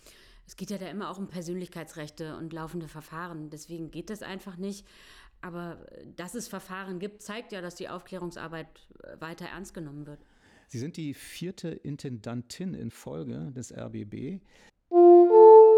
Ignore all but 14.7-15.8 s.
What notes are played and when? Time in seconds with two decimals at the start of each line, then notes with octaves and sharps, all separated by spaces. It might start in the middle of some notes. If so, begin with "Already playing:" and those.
14.93 F4
15.31 A4